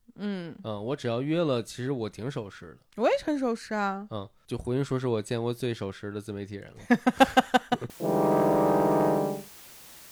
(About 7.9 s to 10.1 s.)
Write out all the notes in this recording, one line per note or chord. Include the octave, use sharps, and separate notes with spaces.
D3 E3 G3 G#3 D#4